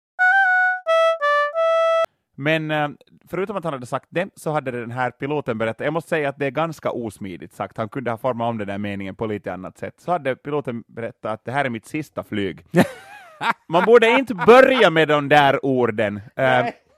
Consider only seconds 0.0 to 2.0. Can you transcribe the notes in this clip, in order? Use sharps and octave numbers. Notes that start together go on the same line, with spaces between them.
F#5
G5
F#5
E5
D5
E5